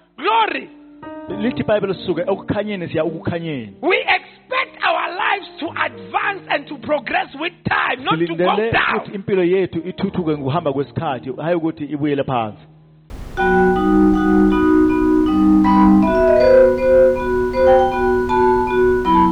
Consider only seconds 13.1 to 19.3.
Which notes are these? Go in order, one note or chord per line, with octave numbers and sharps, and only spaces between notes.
F#3 B3 F#4 G5
G3 D#4 F#4
G3 D#4 F#4 F#5
B3 D#4 F#4
B3 D#4 F#4
G3 C4 D#4
G3 C4 D#4 B5
B3 F#4 E5
E5
D#5
B4
B3 F#4 C5
B3 F#4 C5
B3 F#4
B3 F#4 C5
G5
G5
B3 F#4
B3 F#4 A5
B3 F#4
F#3 B3 E4 B5
A5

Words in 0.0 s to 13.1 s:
Glory. lithi ibhayibheli sisuke ekukhanyeni siya ukukhanyeni We expect our lives to advance and to progress with time, not to go silindele down. impilo yethu ithuthuke ngokuhamba kwesikhathi hayi ukuthi ibuyele phansi